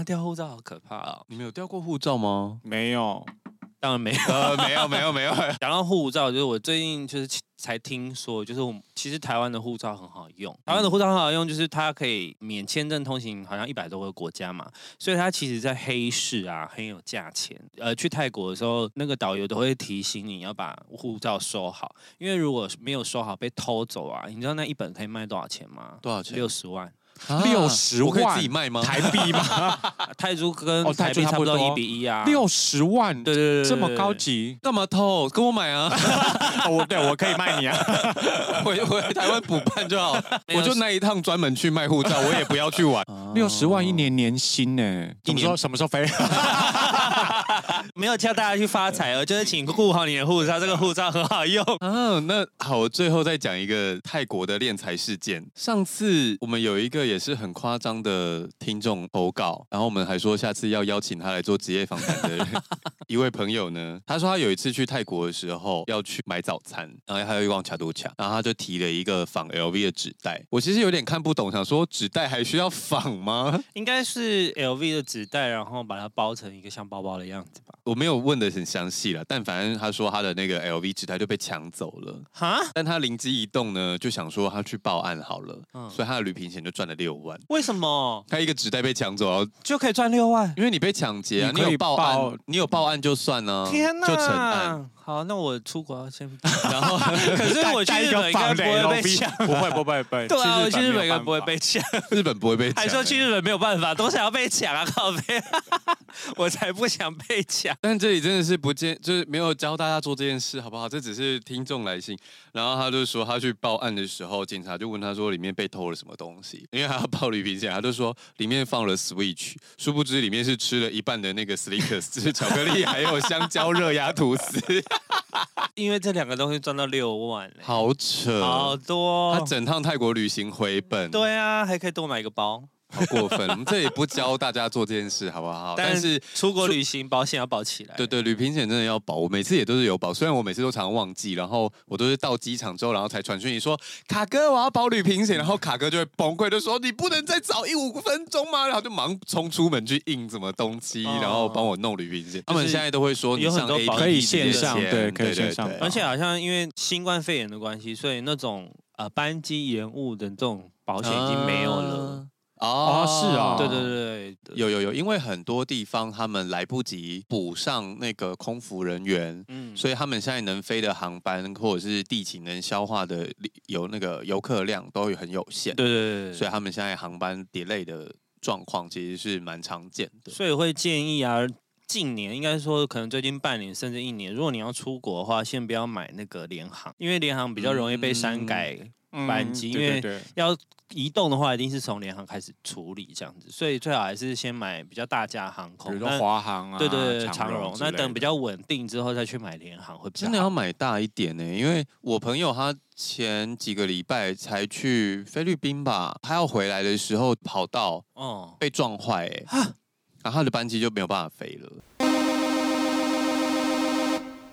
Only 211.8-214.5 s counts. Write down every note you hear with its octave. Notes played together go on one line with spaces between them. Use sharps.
C4 D#4